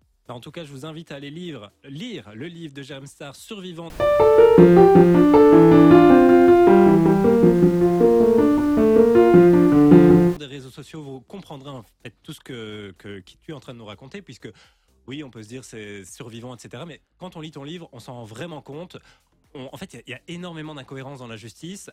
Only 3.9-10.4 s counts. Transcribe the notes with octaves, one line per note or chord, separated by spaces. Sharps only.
D5
A4
A#4
F3
G4
F3
D4
A4
E3
D4
F4
C4
F4
F4
G3
E3
G3
A#3
F3
F3
F4
A#3
A3
D4
D4
A3
A#3
F4
F3
D4
D3
F3
F3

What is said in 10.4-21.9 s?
des réseaux sociaux. Vous comprendrez en fait tout ce que, que tu es en train de nous raconter, puisque oui, on peut se dire c'est survivant, etc. Mais quand on lit ton livre, on s'en rend vraiment compte. En fait, il y a- énormément d'incohérences dans la justice.